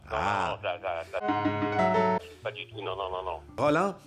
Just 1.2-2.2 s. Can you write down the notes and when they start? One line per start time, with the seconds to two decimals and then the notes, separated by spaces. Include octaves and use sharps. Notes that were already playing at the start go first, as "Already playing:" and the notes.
Already playing: G#3 F#5
1.28 G#2
1.45 G#2
1.62 G#2
1.72 F#5
1.78 F#3 E5
1.94 F#3 A4